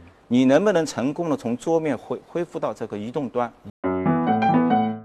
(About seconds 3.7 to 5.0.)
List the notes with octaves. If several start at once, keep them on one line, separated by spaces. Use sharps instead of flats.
F#2
E3 B3
A2 F#5
G5
E3 B3
A2 F#5